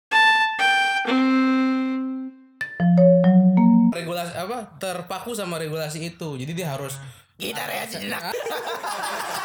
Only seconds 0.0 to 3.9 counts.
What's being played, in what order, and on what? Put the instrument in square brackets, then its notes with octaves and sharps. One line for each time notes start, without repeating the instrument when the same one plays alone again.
[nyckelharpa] A5
G5
C4
[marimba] A6
F3
C#5
F#3
A#3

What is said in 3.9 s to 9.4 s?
regulasi apa terpaku sama regulasi itu jadi dia harus Kita rehat sejenak.